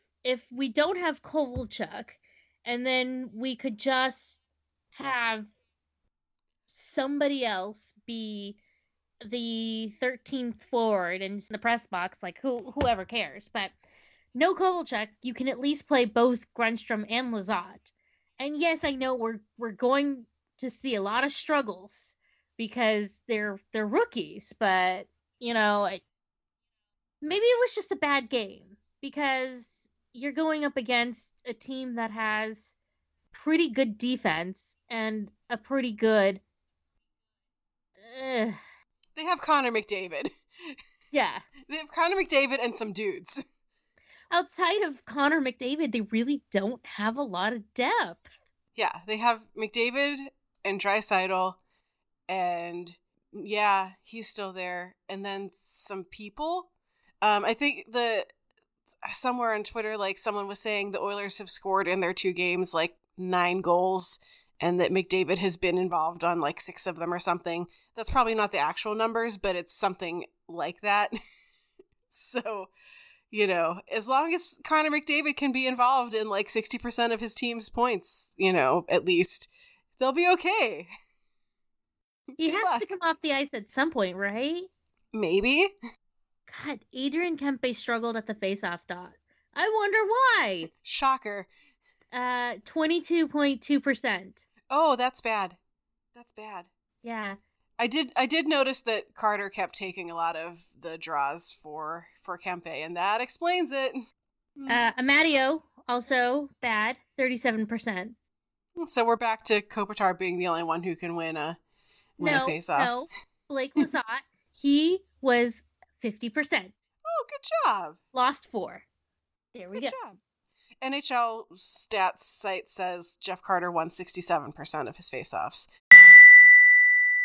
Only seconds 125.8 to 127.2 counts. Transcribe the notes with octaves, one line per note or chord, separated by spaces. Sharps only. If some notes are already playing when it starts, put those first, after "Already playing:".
B6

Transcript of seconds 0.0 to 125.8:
if we don't have Kovalchuk and then we could just have somebody else be the 13th forward and in the press box, like who whoever cares. But no Kovalchuk, you can at least play both Grundstrom and Lizotte. And yes, I know we're we're going to see a lot of struggles because they're they're rookies, but you know, maybe it was just a bad game because you're going up against a team that has pretty good defense and a pretty good uh, they have Connor McDavid. Yeah. They have Connor McDavid and some dudes. Outside of Connor McDavid, they really don't have a lot of depth. Yeah, they have McDavid and Draisaitl, and yeah, he's still there. And then some people. Um, I think the somewhere on Twitter, like someone was saying the Oilers have scored in their two games like nine goals, and that McDavid has been involved on like six of them or something. That's probably not the actual numbers, but it's something like that. so, you know, as long as Connor McDavid can be involved in like 60% of his team's points, you know, at least, they'll be okay. He has luck. to come off the ice at some point, right? Maybe. God, Adrian Kempe struggled at the faceoff dot. I wonder why. Shocker. Uh, twenty-two point two percent. Oh, that's bad. That's bad. Yeah, I did I did notice that Carter kept taking a lot of the draws for for Kempe, and that explains it. uh, Amadio also bad, thirty-seven percent. So we're back to Kopitar being the only one who can win a win No, a face off. no, Blake Lizotte, he was fifty percent, Oh, good job. lost four. There we Good go. job. NHL stats site says Jeff Carter won 67% of his faceoffs.